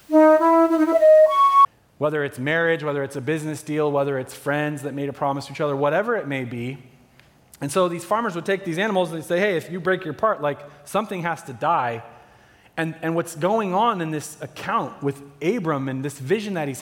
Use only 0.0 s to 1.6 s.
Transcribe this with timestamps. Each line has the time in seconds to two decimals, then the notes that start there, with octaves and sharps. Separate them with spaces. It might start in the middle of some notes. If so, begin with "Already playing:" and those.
0.11 D#4
0.40 E4
0.69 E4
0.78 D#4
0.86 E4
0.93 E5
0.99 D#5
1.28 C#6